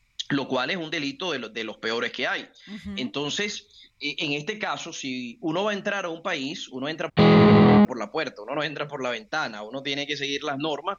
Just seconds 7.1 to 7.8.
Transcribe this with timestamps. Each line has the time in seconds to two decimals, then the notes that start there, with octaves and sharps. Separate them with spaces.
7.19 E3 G#3
7.34 A2
7.49 E3
7.64 B2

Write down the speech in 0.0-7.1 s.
lo cual es un delito de, de los peores que hay. Entonces, e, en este caso, si uno va a entrar a un país, uno entra